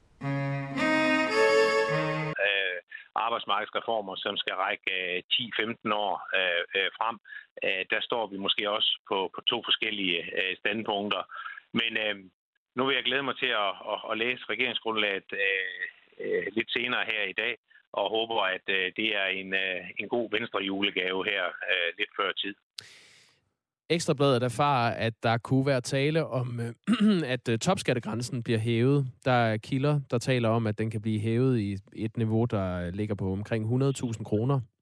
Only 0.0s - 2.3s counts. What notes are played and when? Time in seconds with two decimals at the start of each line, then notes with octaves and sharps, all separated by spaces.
0.21 C#3
0.73 C4 D#4
1.29 A4 C#5
1.91 D#3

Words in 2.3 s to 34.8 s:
uh, arbejdsmarkedsreformer, som skal række 10-15 år uh, frem. Uh, der står vi måske også på, på to forskellige standpunkter. Men uh, nu vil jeg glæde mig til at, at, at læse regeringsgrundlaget øh, øh, lidt senere her i dag, og håber, at øh, det er en, øh, en god venstre julegave her øh, lidt før tid. Ekstrabladet erfarer, at der kunne være tale om, øh, at øh, topskattegrænsen bliver hævet. Der er kilder, der taler om, at den kan blive hævet i et niveau, der ligger på omkring 100.000 kroner.